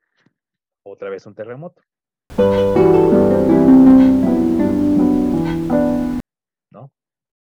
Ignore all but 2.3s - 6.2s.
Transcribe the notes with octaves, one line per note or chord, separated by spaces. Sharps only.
G2 B4
B4
E3 G3 F#4
A4
G2 B3
C4
E3 G3 E4
C4
G2 C4
F#3 B3 E4
G2 D4
F#3 B3
E3
B3 D4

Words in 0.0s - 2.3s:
Otra vez un terremoto,